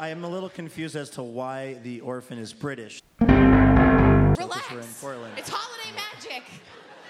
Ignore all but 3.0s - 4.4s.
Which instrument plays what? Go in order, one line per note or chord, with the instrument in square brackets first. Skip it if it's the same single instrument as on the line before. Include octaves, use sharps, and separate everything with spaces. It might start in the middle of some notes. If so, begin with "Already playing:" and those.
[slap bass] A#3
G1 C4
G1
G1
G1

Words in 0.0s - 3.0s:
I am a little confused as to why the orphan is British.